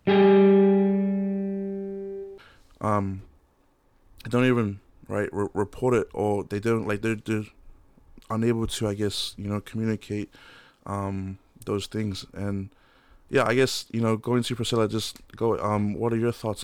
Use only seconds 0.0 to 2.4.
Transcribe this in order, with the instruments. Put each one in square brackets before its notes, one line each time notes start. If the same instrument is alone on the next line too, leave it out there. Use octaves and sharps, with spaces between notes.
[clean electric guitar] G3 G4 G#4